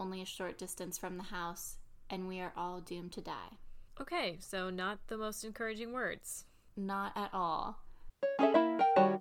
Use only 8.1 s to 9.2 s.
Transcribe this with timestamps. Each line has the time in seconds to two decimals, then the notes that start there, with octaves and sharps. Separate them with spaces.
8.23 C#5
8.39 C#4 G#4 A4 E5
8.54 A#3 E4 E5
8.79 A#4 G5
8.96 D#3 G3 F#4 C#5 A5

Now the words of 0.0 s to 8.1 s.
only a short distance from the house, and we are all doomed to die. Okay, so not the most encouraging words. Not at all.